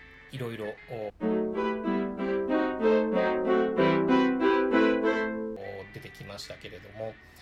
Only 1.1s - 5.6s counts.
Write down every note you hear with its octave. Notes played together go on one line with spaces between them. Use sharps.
F#3 A3 D#4
A3 E4 G4 B4
G3 B3 E4
G3 C4 E4 G4
C4 D#4 F#4
A3 D#4 A4 C5
F#3 C4 D#4
A3 C4 F#4
E3 G3 C4 E4 G4
C4 F#4 B4
C4 E4 G4 B4
A3 C4 E4 B4
A3 E4 A4 C5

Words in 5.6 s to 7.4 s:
出てきましたけれども